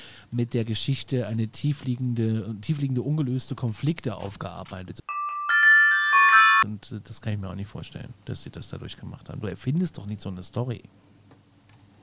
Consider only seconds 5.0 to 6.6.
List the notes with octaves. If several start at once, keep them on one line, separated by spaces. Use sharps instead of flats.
D6
D6
F6 A6
A6
F6
G6
C#6
A6
E6 G6